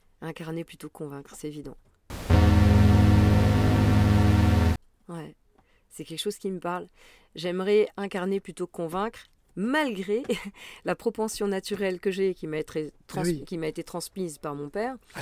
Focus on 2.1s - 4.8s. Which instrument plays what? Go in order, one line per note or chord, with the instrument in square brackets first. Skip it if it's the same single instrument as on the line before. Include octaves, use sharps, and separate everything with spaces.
[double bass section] G#1 [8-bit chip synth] E2 G#2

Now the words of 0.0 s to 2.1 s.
Incarner plutôt que convaincre, c'est évident.